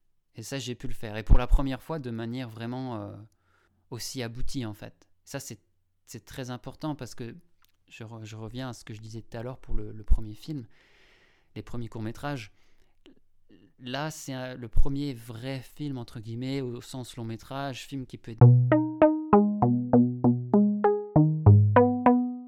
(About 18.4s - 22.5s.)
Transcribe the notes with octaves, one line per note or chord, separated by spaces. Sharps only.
B2
D#4
D#4
G#3
B2
B2
B2
G#3
G#4
D#3
G#2
B3
B3